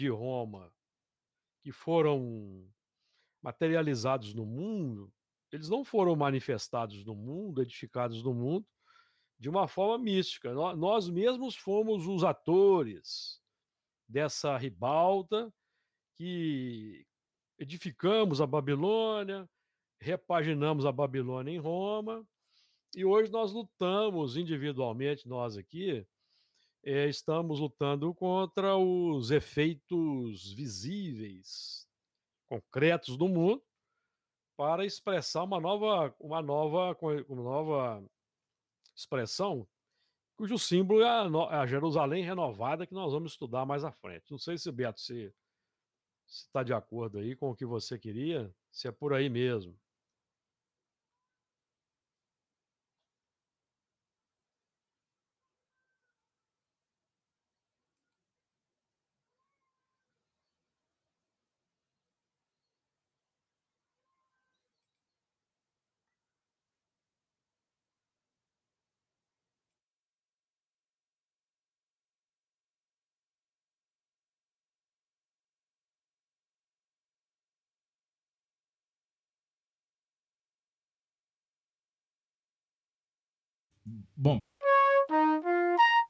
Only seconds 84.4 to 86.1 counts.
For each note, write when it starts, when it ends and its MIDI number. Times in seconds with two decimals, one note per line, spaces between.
84.64 85.00 73
85.10 85.37 63
85.45 85.76 65
85.77 85.99 82